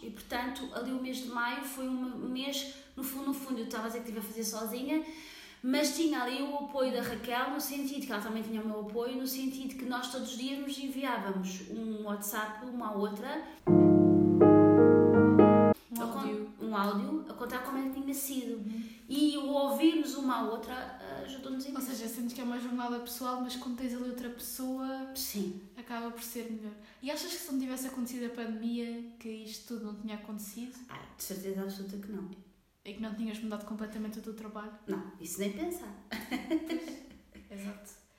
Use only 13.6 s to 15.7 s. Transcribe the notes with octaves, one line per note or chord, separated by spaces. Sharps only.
G#2 D#3 F3 F4
G#2 D#3 G#3 G#4
A#3 A#4
G#2 D#3 A#3 A#4
G#3 G#4